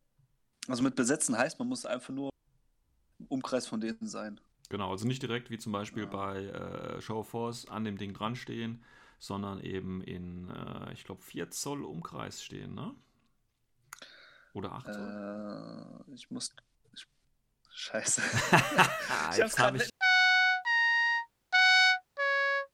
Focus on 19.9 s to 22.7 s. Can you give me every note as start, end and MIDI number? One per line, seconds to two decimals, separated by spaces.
20.02 20.57 78
20.66 21.20 82
21.53 21.93 78
22.19 22.60 73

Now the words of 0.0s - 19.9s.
Also mit besetzen heißt, man muss einfach nur im Umkreis von denen sein. Genau, also nicht direkt wie zum Beispiel bei äh, Show of Force an dem Ding dran stehen, sondern eben in, äh, ich glaube, 4 Zoll Umkreis stehen, ne? Oder 8 Zoll? Äh, ich muss. Ich, scheiße. Ah, ich hab's jetzt habe ich.